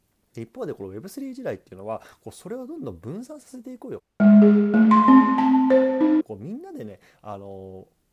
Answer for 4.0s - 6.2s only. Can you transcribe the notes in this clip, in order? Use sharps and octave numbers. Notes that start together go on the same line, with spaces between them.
G#3
G#4
A3
C6
C4
A5
C5
D#4